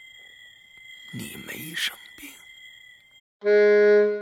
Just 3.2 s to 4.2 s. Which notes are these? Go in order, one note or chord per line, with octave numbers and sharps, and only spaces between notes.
G#3